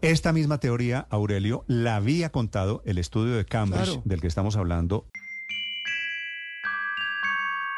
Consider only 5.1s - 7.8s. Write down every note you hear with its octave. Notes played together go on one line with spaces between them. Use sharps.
C7
D7 F#7
G#6 B6 D7 E7
D6 G6 G#6
G#6 F7
C#6 G6 G#6 C#7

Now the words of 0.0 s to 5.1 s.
Esta misma teoría, Aurelio, la había contado el estudio de Cambridge, del que estamos hablando,